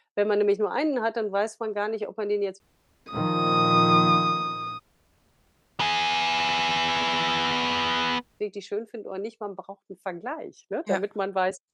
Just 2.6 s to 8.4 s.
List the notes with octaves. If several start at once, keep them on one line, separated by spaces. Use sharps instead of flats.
A#2 D#3 F3 D#6
B3 G#4